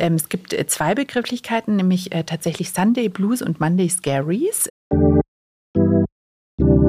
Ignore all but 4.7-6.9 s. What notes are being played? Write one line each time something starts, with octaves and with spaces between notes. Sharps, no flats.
E2 D3 A3 D4 G4
G2 E3 G3 B3 E4
D2 C3 E3 G3 D4